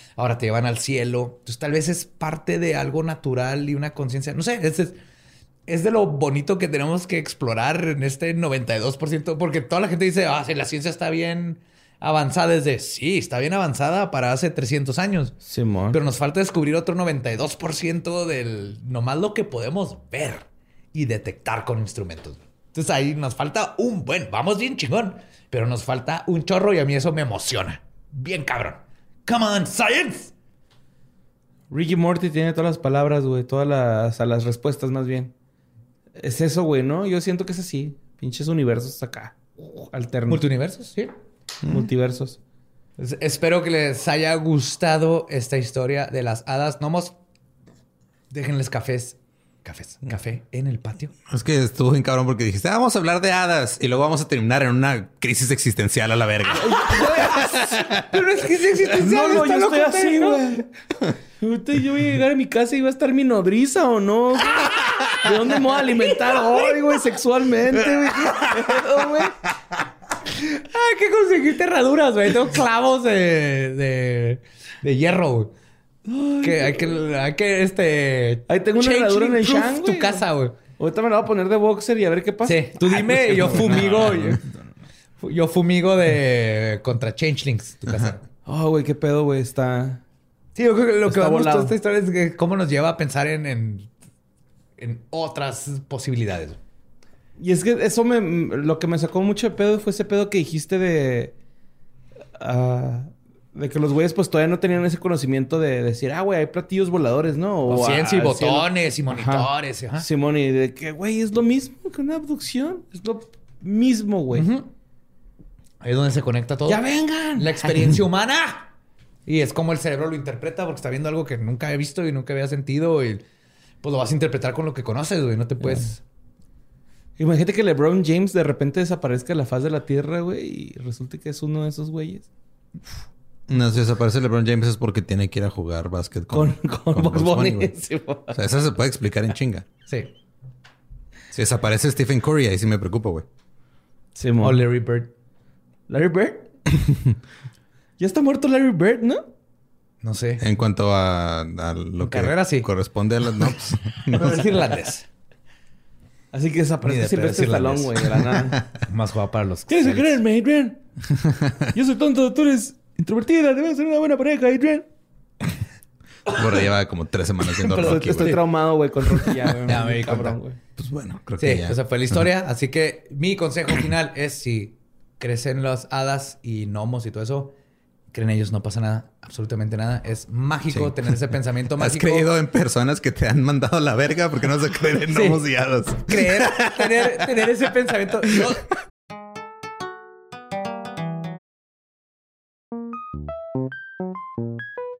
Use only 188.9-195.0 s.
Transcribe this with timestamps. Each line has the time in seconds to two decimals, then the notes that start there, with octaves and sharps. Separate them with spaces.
189.10 G#3
189.36 A4
189.63 A4
189.80 F#4
190.32 B3
190.51 G3
190.65 A#3
190.85 B3
190.97 E3
191.24 F#3
192.72 A#3
192.93 D#6
193.14 D2
193.29 E5
193.55 C3
193.72 G6
194.00 F#3
194.15 C6
194.38 A#2
194.59 G#6
194.78 B4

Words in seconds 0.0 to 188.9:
ahora te llevan al cielo. Entonces tal vez es parte de algo natural y una conciencia. No sé, es, es, es de lo bonito que tenemos que explorar en este 92%, porque toda la gente dice, ah, sí, la ciencia está bien avanzada desde, sí, está bien avanzada para hace 300 años. Simón. Pero nos falta descubrir otro 92% del nomás lo que podemos ver y detectar con instrumentos. Entonces ahí nos falta un buen, vamos bien chingón, pero nos falta un chorro y a mí eso me emociona. Bien cabrón. Come on, science. Ricky Morty tiene todas las palabras, güey. Todas las, a las respuestas, más bien. Es eso, güey, ¿no? Yo siento que es así. Pinches universos acá. Alternos. Multiuniversos, sí. Multiversos. Es- Espero que les haya gustado esta historia de las hadas gnomos. Déjenles cafés. Cafés. Café en el patio. Es que estuvo bien cabrón porque dijiste, "Ah, vamos a hablar de hadas y luego vamos a terminar en una crisis existencial a la verga. Pero es que es existencial. No, no, yo estoy así, güey. Ahorita yo voy a llegar a mi casa y va a estar mi nodriza o no. ¿De dónde me voy a alimentar hoy, güey? Sexualmente, güey. ¿Qué? Hay que conseguir herraduras, güey. Tengo clavos de, de, de hierro, güey. Que hay que, hay que, este... Ahí tengo una herradura en el Shang, tu casa, güey. Ahorita me la voy a poner de boxer y a ver qué pasa. Sí, tú dime yo fumigo. yo, yo fumigo de... Contra changelings, tu casa. Oh, güey, qué pedo, güey. Está... Sí, yo creo que lo que me gustó esta historia es que cómo nos lleva a pensar en, en, en otras posibilidades. Y es que eso me... Lo que me sacó mucho de pedo fue ese pedo que dijiste de... ah, de que los güeyes pues todavía no tenían ese conocimiento de decir... Ah, güey, hay platillos voladores, ¿no? O a- ciencia y cielo. botones y Ajá. monitores. Ajá. Simón, y de que, güey, es lo mismo que una abducción. Es lo mismo, güey. Ahí es donde se conecta todo. ¡Ya vengan! La experiencia humana. Y es como el cerebro lo interpreta porque está viendo algo que nunca he visto y nunca había sentido. Y pues lo vas a interpretar con lo que conoces, güey. No te puedes. Imagínate que LeBron James de repente desaparezca de la faz de la Tierra, güey, y resulte que es uno de esos güeyes. No, si desaparece LeBron James es porque tiene que ir a jugar básquet Con, con, con, con Bugs Bugs Bunny, Bunny. güey. Simón. O sea, eso se puede explicar en chinga. Sí. Si desaparece Stephen Curry, ahí sí me preocupa, güey. Simón. O Larry Bird. ¿Larry Bird? ya está muerto Larry Bird, ¿no? No sé. En cuanto a, a lo En que carrera, sí. corresponde a las... No, pues, No, es irlandés. Así que desaparece de siempre este es talón, güey, de la nada. Más jugado para los. Que Celtics. creerme, Adrian. Yo soy tonto, tú eres introvertida, debes ser una buena pareja, Adrian. Ahora lleva como tres semanas haciendo Pero Rocky, estoy traumado, güey, con Rocky ya, güey. Ya me di cabrón, cuenta. güey. Pues bueno, creo Sí, que ya. esa fue la historia. Así que mi consejo final es si crecen las hadas y gnomos y todo eso, creen ellos, no pasa nada, absolutamente nada. Es mágico Sí. tener ese pensamiento ¿Has mágico. creído en personas que te han mandado a la verga? porque no se creen en gnomos y hadas? creer, tener, tener ese pensamiento. Yo,